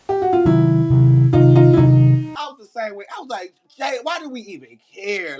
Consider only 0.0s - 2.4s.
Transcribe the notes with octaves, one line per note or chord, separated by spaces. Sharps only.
G4
F#4
F4
C3 D#3 F#3 E4
C3 D#3 F#3
C3 D#3 F#3 D#4 F4
D#4 F4
E4
C3 D#3 F#3 D#4